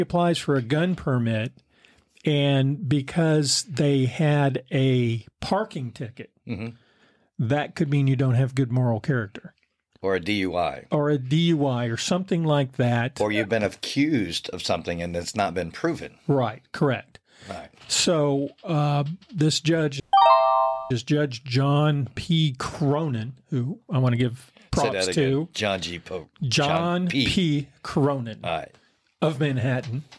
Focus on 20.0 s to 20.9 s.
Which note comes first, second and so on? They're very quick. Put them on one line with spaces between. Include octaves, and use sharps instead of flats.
G5 D6 A#5 E5 C6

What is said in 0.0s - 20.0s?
applies for a gun permit And because they had a parking ticket, Mhm. That could mean you don't have good moral character Or a DUI. or a DUI or something like that. Or you've been accused of something and it's not been proven. right, correct. Right. So uh, this judge